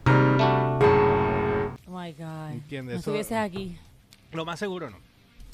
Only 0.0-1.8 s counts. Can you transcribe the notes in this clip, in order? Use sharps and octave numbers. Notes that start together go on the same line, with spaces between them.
D#2 G#2 C3 G3 A#5 F6
A3 D4 F#4
F#1 F#2 A2 G#4 A5